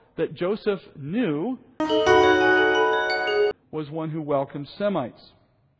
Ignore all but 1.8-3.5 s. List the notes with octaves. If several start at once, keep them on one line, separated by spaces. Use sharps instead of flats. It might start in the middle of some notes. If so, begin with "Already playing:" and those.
Already playing: D#4
A4
F#4 B5
C#5
G#5
A4
B5
C#5
F#5
G#4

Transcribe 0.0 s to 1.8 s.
that Joseph knew